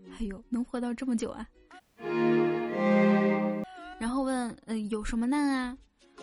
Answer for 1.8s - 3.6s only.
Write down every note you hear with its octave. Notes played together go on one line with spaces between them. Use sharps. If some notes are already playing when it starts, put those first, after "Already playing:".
D#3 A#3 F4 G#4
F3 G#3 D#4 G4 C5